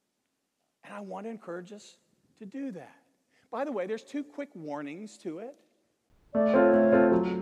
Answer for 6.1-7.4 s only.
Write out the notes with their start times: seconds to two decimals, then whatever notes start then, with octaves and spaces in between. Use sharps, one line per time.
6.34 A3 D5
6.54 C4 F4 A4 C#5
6.73 A3
6.92 C4 F4 A4
7.12 F#3